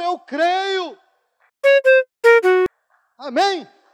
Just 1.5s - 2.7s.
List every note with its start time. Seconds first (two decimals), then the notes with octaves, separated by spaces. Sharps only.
1.64 C#5
1.85 C5
2.24 A#4
2.43 F#4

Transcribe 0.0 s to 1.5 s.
eu creio.